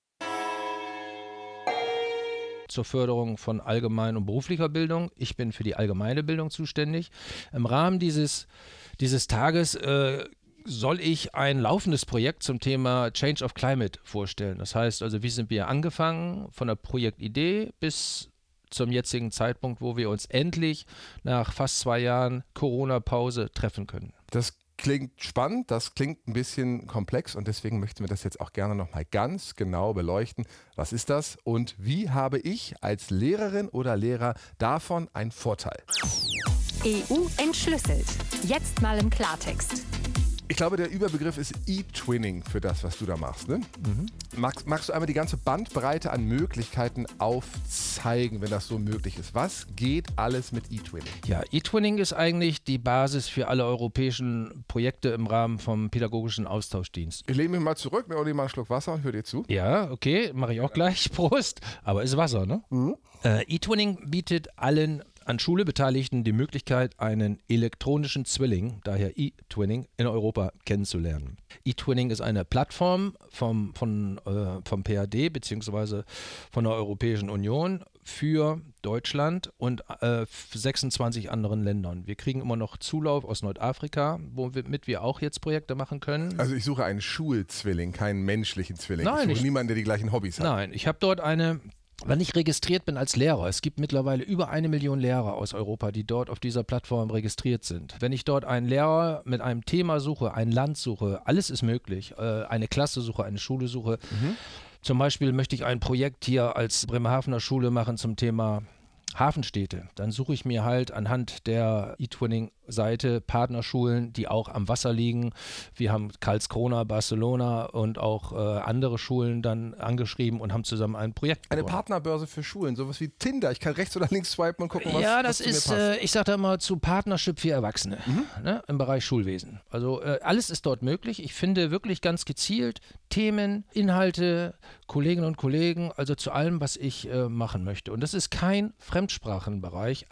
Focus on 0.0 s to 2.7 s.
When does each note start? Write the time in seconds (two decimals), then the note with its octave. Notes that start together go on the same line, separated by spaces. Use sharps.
0.21 G#2 E4
1.67 A#4 F#5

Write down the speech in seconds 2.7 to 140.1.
zur Förderung von allgemein und beruflicher Bildung. Ich bin für die allgemeine Bildung zuständig. Im Rahmen dieses, dieses Tages äh, soll ich ein laufendes Projekt zum Thema Change of Climate vorstellen. Das heißt also, wie sind wir angefangen von der Projektidee bis zum jetzigen Zeitpunkt, wo wir uns endlich nach fast zwei Jahren Corona-Pause treffen können. Das klingt spannend, das klingt ein bisschen komplex und deswegen möchten wir das jetzt auch gerne nochmal ganz genau beleuchten. Was ist das und wie habe ich als Lehrerin oder Lehrer davon einen Vorteil? EU entschlüsselt. Jetzt mal im Klartext. Ich glaube, der Überbegriff ist E-Twinning für das, was du da machst. Ne? Mhm. Magst, magst du einmal die ganze Bandbreite an Möglichkeiten aufzeigen, wenn das so möglich ist? Was geht alles mit E-Twinning? Ja, E-Twinning ist eigentlich die Basis für alle europäischen Projekte im Rahmen vom pädagogischen Austauschdienst. Ich lehne mich mal zurück, mir auch mal einen Schluck Wasser und höre dir zu. Ja, okay, mache ich auch gleich. Prost. Aber ist Wasser, ne? Mhm. Äh, E-Twinning bietet allen an Schule Beteiligten die Möglichkeit, einen elektronischen Zwilling, daher E-Twinning, in Europa kennenzulernen. E-Twinning ist eine Plattform vom, von, äh, vom PAD bzw. von der Europäischen Union für Deutschland und äh, 26 anderen Ländern. Wir kriegen immer noch Zulauf aus Nordafrika, womit wir auch jetzt Projekte machen können. Also ich suche einen Schulzwilling, keinen menschlichen Zwilling. Nein, ich suche niemanden, der die gleichen Hobbys hat. Nein, ich habe dort eine wenn ich registriert bin als Lehrer, es gibt mittlerweile über eine Million Lehrer aus Europa, die dort auf dieser Plattform registriert sind. Wenn ich dort einen Lehrer mit einem Thema suche, ein Land suche, alles ist möglich, äh, eine Klasse suche, eine Schule suche. Mhm. Zum Beispiel möchte ich ein Projekt hier als Bremerhavener Schule machen zum Thema Hafenstädte. Dann suche ich mir halt anhand der eTwinning-Seite Partnerschulen, die auch am Wasser liegen. Wir haben Karlskrona, Barcelona und auch äh, andere Schulen dann angeschrieben und haben zusammen ein Projekt Eine Partnerbörse für Schulen, sowas wie Tinder. Ich kann rechts oder links swipen und gucken, was Ja, das was ist, äh, ich sage da immer zu Partnership für Erwachsene mhm. ne, im Bereich Schulwesen. Also äh, alles ist dort möglich. Ich finde wirklich ganz gezielt Themen, Inhalte, Kolleginnen und Kollegen, also zu allem, was ich äh, machen möchte. Und das ist kein Fremdsprachenbereich